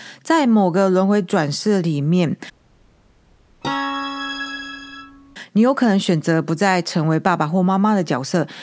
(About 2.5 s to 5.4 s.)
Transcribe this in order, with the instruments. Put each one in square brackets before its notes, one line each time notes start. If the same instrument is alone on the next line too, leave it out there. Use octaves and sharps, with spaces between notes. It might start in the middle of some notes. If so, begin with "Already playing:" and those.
[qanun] C#4 A#5 [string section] E6 G#6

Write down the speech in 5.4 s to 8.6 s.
你有可能选择不再成为爸爸或妈妈的角色，